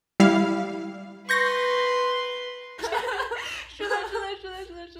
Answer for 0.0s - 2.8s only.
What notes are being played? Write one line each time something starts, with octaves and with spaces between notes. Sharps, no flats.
G3 E4 F5
B4 C6 C#6 G6 A#6